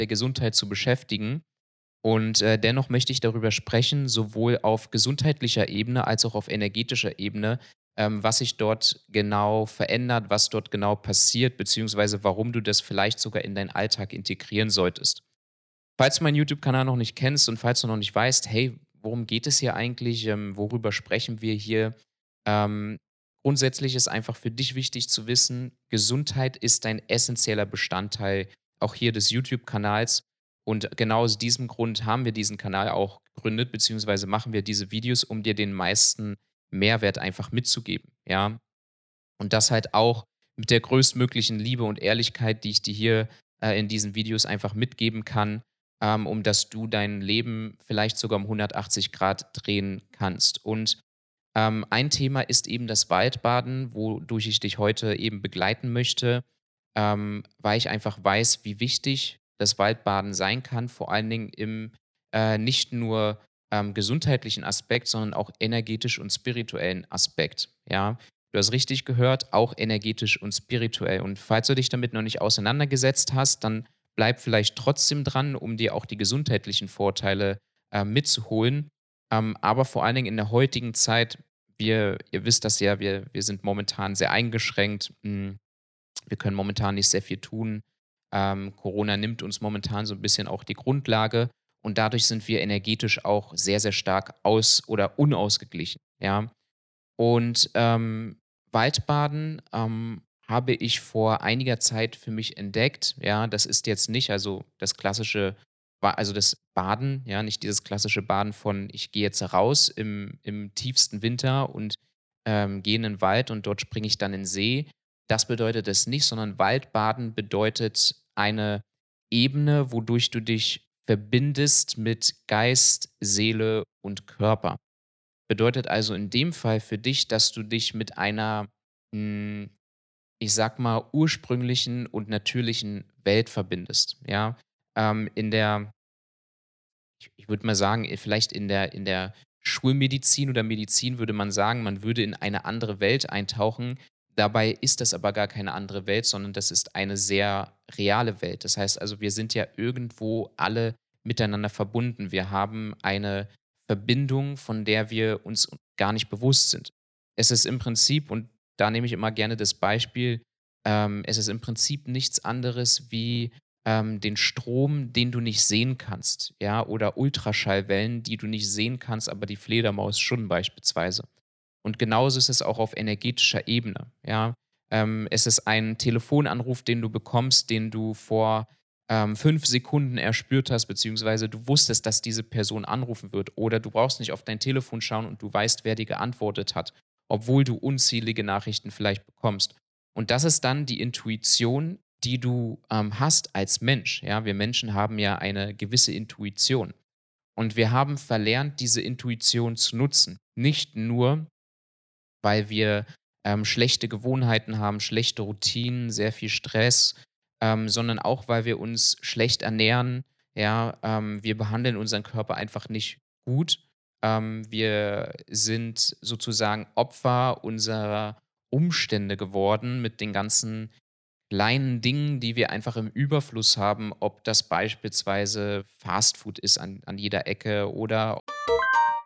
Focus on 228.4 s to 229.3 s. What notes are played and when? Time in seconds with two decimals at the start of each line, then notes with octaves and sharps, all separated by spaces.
228.48 D5
228.67 C2 A#4 E5
228.79 C6 G6
228.93 D5 A#5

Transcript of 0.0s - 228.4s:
der Gesundheit zu beschäftigen. Und äh, dennoch möchte ich darüber sprechen, sowohl auf gesundheitlicher Ebene als auch auf energetischer Ebene, ähm, was sich dort genau verändert, was dort genau passiert, beziehungsweise warum du das vielleicht sogar in deinen Alltag integrieren solltest. Falls du meinen YouTube-Kanal noch nicht kennst und falls du noch nicht weißt, hey, worum geht es hier eigentlich, ähm, worüber sprechen wir hier, ähm, grundsätzlich ist einfach für dich wichtig zu wissen, Gesundheit ist ein essentieller Bestandteil auch hier des YouTube-Kanals. Und genau aus diesem Grund haben wir diesen Kanal auch gegründet, beziehungsweise machen wir diese Videos, um dir den meisten Mehrwert einfach mitzugeben. Ja. Und das halt auch mit der größtmöglichen Liebe und Ehrlichkeit, die ich dir hier äh, in diesen Videos einfach mitgeben kann, ähm, um dass du dein Leben vielleicht sogar um 180 Grad drehen kannst. Und ähm, ein Thema ist eben das Waldbaden, wodurch ich dich heute eben begleiten möchte, ähm, weil ich einfach weiß, wie wichtig das Waldbaden sein kann, vor allen Dingen im äh, nicht nur ähm, gesundheitlichen Aspekt, sondern auch energetisch und spirituellen Aspekt. Ja, du hast richtig gehört, auch energetisch und spirituell. Und falls du dich damit noch nicht auseinandergesetzt hast, dann bleib vielleicht trotzdem dran, um dir auch die gesundheitlichen Vorteile äh, mitzuholen. Ähm, aber vor allen Dingen in der heutigen Zeit, wir, ihr wisst das ja, wir, wir sind momentan sehr eingeschränkt. Hm, wir können momentan nicht sehr viel tun. Ähm, Corona nimmt uns momentan so ein bisschen auch die Grundlage und dadurch sind wir energetisch auch sehr, sehr stark aus- oder unausgeglichen. Ja. Und ähm, Waldbaden ähm, habe ich vor einiger Zeit für mich entdeckt. Ja, das ist jetzt nicht also das klassische, also das Baden, ja, nicht dieses klassische Baden von ich gehe jetzt raus im, im tiefsten Winter und ähm, gehe in den Wald und dort springe ich dann in den See. Das bedeutet es nicht, sondern Waldbaden bedeutet eine Ebene, wodurch du dich verbindest mit Geist, Seele und Körper. Bedeutet also in dem Fall für dich, dass du dich mit einer, hm, ich sag mal, ursprünglichen und natürlichen Welt verbindest. Ja, ähm, in der, ich, würde mal sagen, vielleicht in der, in der Schulmedizin oder Medizin würde man sagen, man würde in eine andere Welt eintauchen. Dabei ist das aber gar keine andere Welt, sondern das ist eine sehr reale Welt. Das heißt also, wir sind ja irgendwo alle miteinander verbunden. Wir haben eine Verbindung, von der wir uns gar nicht bewusst sind. Es ist im Prinzip, und da nehme ich immer gerne das Beispiel, ähm, es ist im Prinzip nichts anderes wie ähm, den Strom, den du nicht sehen kannst, ja, oder Ultraschallwellen, die du nicht sehen kannst, aber die Fledermaus schon beispielsweise. Und genauso ist es auch auf energetischer Ebene, ja. Ähm, es ist ein Telefonanruf, den du bekommst, den du vor ähm, fünf Sekunden erspürt hast, beziehungsweise du wusstest, dass diese Person anrufen wird. Oder du brauchst nicht auf dein Telefon schauen und du weißt, wer dir geantwortet hat, obwohl du unzählige Nachrichten vielleicht bekommst. Und das ist dann die Intuition, die du ähm, hast als Mensch. Ja, wir Menschen haben ja eine gewisse Intuition. Und wir haben verlernt, diese Intuition zu nutzen. Nicht nur, weil wir ähm, schlechte Gewohnheiten haben, schlechte Routinen, sehr viel Stress, ähm, sondern auch, weil wir uns schlecht ernähren. Ja, ähm, wir behandeln unseren Körper einfach nicht gut. Ähm, wir sind sozusagen Opfer unserer Umstände geworden mit den ganzen kleinen Dingen, die wir einfach im Überfluss haben, ob das beispielsweise Fastfood ist an, an jeder Ecke oder